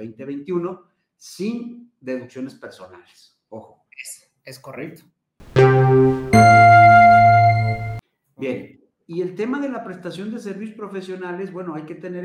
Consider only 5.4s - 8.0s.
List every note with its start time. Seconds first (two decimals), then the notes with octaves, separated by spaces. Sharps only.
5.56 C3 G4
6.33 A2 F5 C7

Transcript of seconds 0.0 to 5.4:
2021 sin deducciones personales. Ojo. Es, es correcto.